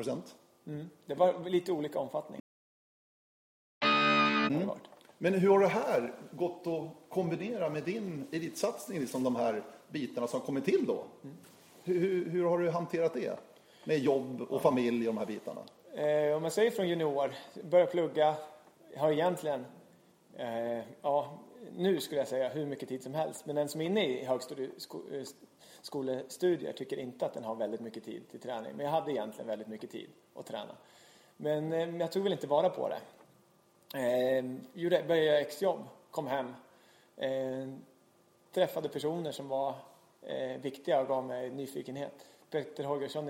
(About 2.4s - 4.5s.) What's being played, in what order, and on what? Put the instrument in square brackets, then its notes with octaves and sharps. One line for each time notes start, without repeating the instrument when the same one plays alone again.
[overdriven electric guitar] A3 D4 [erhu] D#6